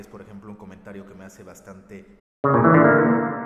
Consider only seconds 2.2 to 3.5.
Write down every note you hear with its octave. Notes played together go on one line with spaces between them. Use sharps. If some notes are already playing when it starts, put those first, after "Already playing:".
C#3
A#2
E3
D3
A#3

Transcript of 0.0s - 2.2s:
es por ejemplo un comentario que me hace bastante